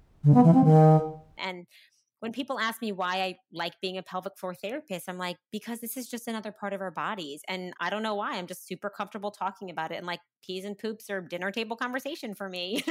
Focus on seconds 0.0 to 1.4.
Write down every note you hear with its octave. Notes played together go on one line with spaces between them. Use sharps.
D3
B3
E3
C4
D#3